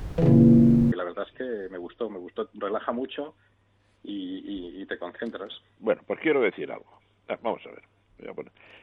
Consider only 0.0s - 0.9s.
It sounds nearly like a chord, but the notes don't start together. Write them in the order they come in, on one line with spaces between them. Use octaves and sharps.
E3 C#3 A#2